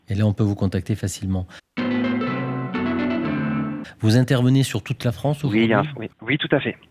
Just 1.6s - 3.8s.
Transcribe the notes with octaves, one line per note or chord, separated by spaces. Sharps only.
A2 F#3 B3 C5
B4
C5
A4
C3 F#3 C4 B4
F#2 F#3 B3 A4
E4
D4
E4
E2 D3 A3 C4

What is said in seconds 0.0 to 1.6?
Et là, on peut vous contacter facilement.